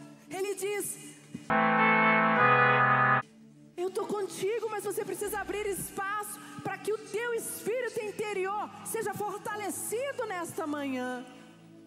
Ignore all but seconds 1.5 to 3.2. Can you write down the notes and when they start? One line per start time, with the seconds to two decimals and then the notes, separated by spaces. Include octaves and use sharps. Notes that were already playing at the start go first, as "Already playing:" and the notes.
Already playing: E3 A3 C4
1.78 A4
2.36 C3 G#3 B3 G#4 B4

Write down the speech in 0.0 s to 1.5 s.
Ele diz: